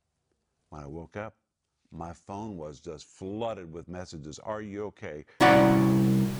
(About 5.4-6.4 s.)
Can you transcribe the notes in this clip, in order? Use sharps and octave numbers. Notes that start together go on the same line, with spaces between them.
C2 C#4 E4 F#4 D5 F#5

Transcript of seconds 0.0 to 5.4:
When I woke up, my phone was just flooded with messages. Are you okay?